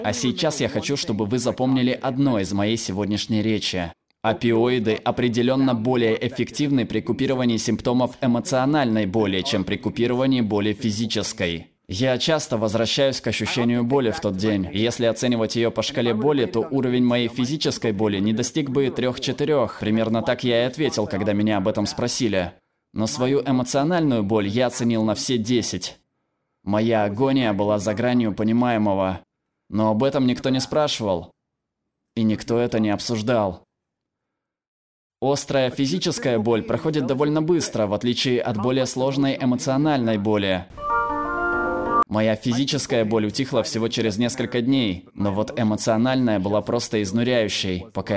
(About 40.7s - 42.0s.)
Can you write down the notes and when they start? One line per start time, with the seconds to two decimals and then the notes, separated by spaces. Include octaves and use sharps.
40.78 D5
40.90 A#4
41.09 D4
41.25 F4
41.37 F5
41.52 B2
41.64 G#2
41.86 A#3